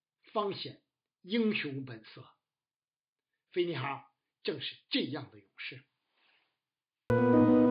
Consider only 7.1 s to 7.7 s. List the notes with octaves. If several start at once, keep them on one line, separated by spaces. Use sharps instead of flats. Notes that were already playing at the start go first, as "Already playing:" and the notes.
Already playing: A#2 B4
B3
D#4
B3